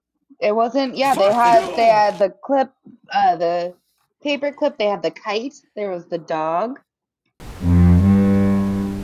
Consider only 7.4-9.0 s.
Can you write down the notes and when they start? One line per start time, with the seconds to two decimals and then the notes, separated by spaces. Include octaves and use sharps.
7.63 F2
8.03 G2